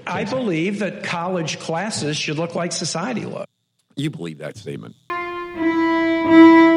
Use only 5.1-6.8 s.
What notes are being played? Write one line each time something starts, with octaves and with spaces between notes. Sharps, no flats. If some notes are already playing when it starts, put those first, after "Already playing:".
Already playing: F4
E4
E4